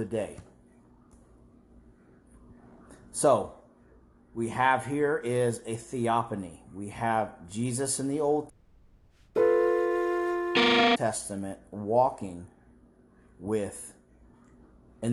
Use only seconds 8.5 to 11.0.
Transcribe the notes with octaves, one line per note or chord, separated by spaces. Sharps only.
F4 A4 B4
B3 A#4
F5